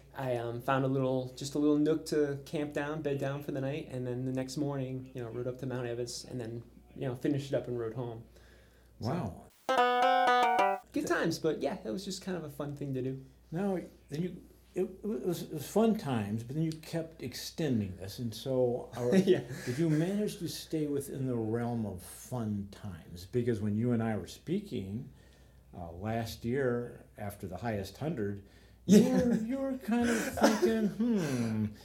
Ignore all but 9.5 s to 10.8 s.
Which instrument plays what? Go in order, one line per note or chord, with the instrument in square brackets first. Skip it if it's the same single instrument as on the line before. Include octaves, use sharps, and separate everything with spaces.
[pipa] C4
[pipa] B3 [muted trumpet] F#5
[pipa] C4
B3
A#3
G3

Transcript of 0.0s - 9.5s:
I um, found a little, just a little nook to camp down, bed down for the night, and then the next morning, you know, rode up to Mount Evans, and then you know finished it up and rode home. So, Wow.